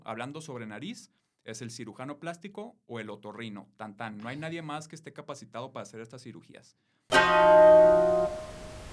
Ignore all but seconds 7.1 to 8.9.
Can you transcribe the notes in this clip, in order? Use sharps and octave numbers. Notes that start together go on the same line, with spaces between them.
F3 D#4 F#4 D#5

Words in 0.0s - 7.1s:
Hablando sobre nariz, es el cirujano plástico o el otorrino. Tan tan. No hay nadie más que esté capacitado para hacer estas cirugías.